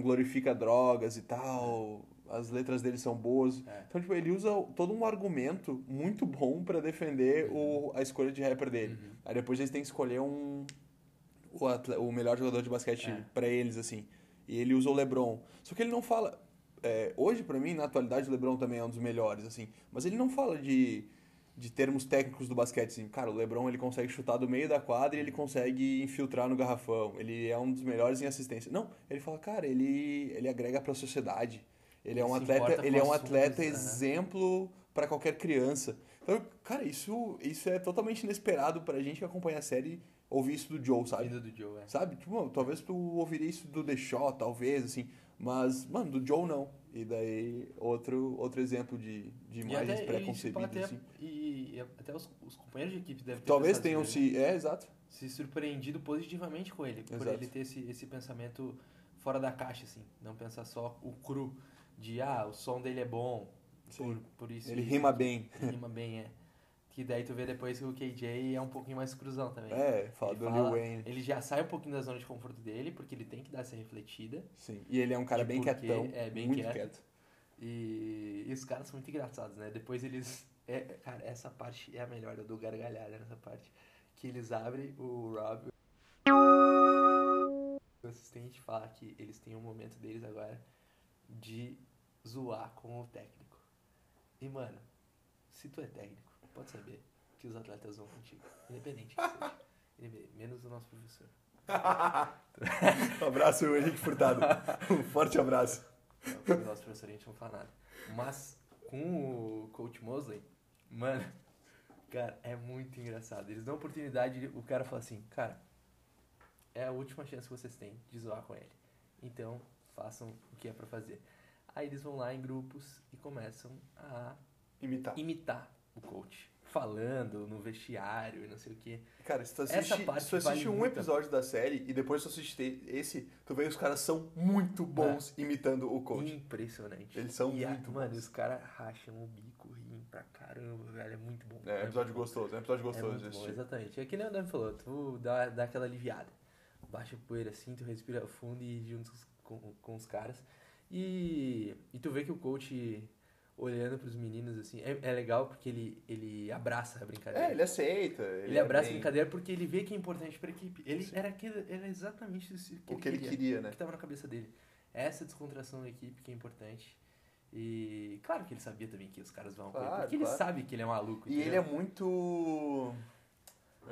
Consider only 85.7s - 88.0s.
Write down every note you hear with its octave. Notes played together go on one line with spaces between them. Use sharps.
C#4 F#4 D#6